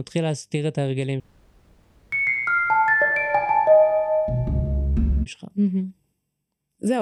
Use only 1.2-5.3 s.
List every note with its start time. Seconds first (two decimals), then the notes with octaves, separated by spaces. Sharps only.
2.12 C#7
2.27 C7
2.47 F6
2.70 A5
2.88 A6
3.02 D5
3.16 D7
3.34 G#5
3.49 A5
3.67 D#5
4.28 B1
4.47 C#2
4.97 F2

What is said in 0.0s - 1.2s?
מתחיל להסתיר את ההרגלים